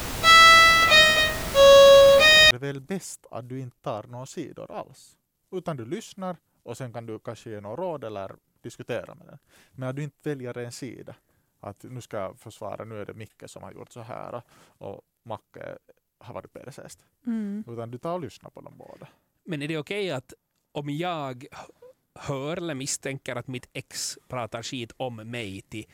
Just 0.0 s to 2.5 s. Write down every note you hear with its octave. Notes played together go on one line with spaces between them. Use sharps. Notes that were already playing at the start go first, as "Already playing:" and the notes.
E5
D#5
C#5
D#5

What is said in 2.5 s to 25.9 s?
det väl bäst att du inte tar några sidor alls. Utan du lyssnar och sen kan du kanske ge några råd eller diskutera med den. Men att du inte väljer en sida. Att nu ska jag försvara, nu är det Micke som har gjort så här och Macke har varit persest. Mm. Utan du tar och lyssnar på dem båda. Men är det okej okay att om jag hör eller misstänker att mitt ex pratar skit om mig till